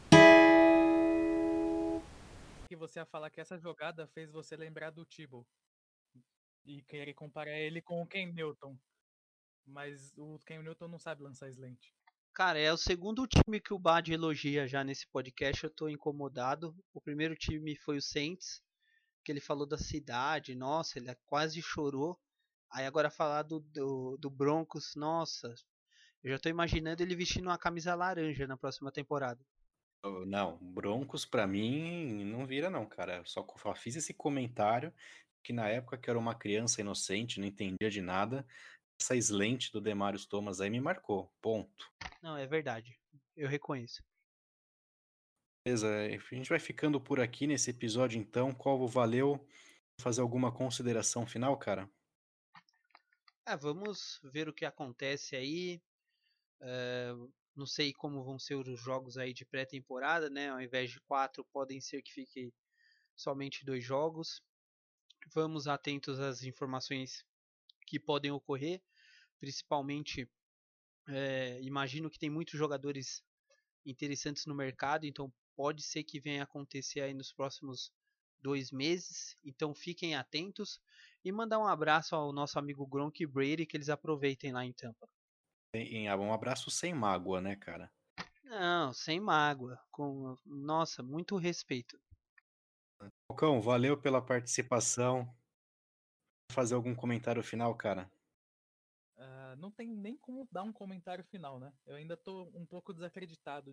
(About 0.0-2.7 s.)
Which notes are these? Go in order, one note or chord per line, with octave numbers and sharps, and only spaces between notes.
E4 G#4 D5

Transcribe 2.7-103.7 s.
que você ia falar que essa jogada fez você lembrar do Tebow e querer comparar ele com o Ken Newton. Mas o Ken Newton não sabe lançar slant. Cara, é o segundo time que o Bad elogia já nesse podcast. Eu tô incomodado. O primeiro time foi o Saints, que ele falou da cidade. Nossa, ele quase chorou. Aí agora falar do, do, do Broncos, nossa. Eu já tô imaginando ele vestindo uma camisa laranja na próxima temporada. Não, Broncos para mim não vira não, cara. Eu só fiz esse comentário que na época que eu era uma criança inocente, não entendia de nada, essa slant do Demarius Thomas aí me marcou. Ponto. Não, é verdade. Eu reconheço. Beleza, a gente vai ficando por aqui nesse episódio então. Qual valeu? Fazer alguma consideração final, cara? Ah, vamos ver o que acontece aí. Uh, não sei como vão ser os jogos aí de pré-temporada, né? Ao invés de quatro, podem ser que fique somente dois jogos vamos atentos às informações que podem ocorrer, principalmente é, imagino que tem muitos jogadores interessantes no mercado, então pode ser que venha acontecer aí nos próximos dois meses, então fiquem atentos e mandar um abraço ao nosso amigo Gronk Brady que eles aproveitem lá em Tampa. Um abraço sem mágoa, né, cara? Não, sem mágoa, com nossa, muito respeito. Falcão, valeu pela participação. Fazer algum comentário final, cara? Uh, não tem nem como dar um comentário final, né? Eu ainda tô um pouco desacreditado